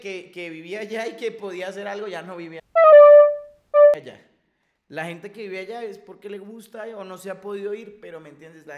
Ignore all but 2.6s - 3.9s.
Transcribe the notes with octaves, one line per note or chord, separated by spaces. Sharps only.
E5
D#5
D5
D5